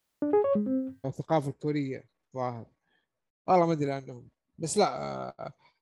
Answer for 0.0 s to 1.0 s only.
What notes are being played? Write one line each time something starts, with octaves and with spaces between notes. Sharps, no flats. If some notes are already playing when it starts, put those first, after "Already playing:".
D4
G#4
C#5
G#3
C4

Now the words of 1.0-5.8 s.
الثقافة الكورية ظاهر. والله ما أدري عنهم. بس لا آه